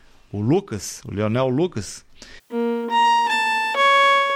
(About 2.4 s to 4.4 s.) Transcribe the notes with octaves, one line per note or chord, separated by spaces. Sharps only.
A#3
A#5
A5
C#5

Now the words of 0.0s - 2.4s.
o Lucas, o Leonel Lucas,